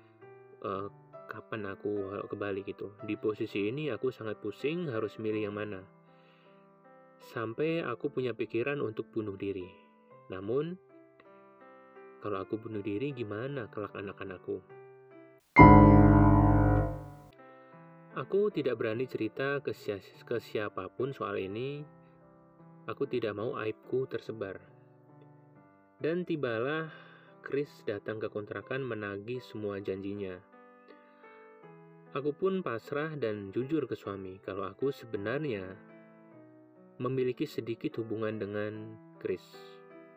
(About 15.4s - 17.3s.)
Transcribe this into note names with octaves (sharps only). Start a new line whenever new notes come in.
G#1 D3 B5 C7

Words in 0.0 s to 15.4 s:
uh, kapan aku kembali gitu. Di posisi ini aku sangat pusing harus milih yang mana sampai aku punya pikiran untuk bunuh diri. Namun, Kalau aku bunuh diri, gimana kelak anak-anakku?